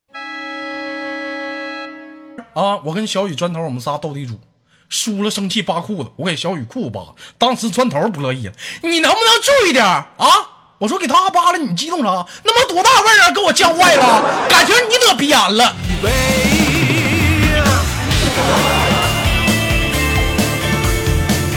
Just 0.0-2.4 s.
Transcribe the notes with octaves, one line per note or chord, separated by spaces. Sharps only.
C#4 D#4 C#5 E5 G#5